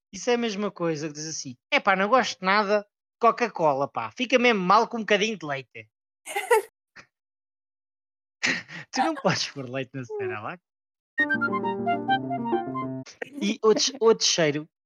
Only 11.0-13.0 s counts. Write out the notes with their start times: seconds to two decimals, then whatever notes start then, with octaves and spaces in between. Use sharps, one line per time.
11.18 D4 A#6
11.30 G6
11.34 A#2
11.41 F6
11.48 G3 C6
11.63 G3 A#5
11.78 A#2
11.86 F5
11.92 D4
12.08 C3 G5
12.23 C3
12.29 F5
12.38 A#3
12.44 A#5
12.52 F4 G5
12.66 C3
12.74 C6
12.82 C3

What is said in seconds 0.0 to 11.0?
Isso é a mesma coisa que diz assim: é pá, não gosto de nada Coca-Cola, pá. Fica mesmo mal com um bocadinho de leite. tu não podes pôr leite na Cerelac.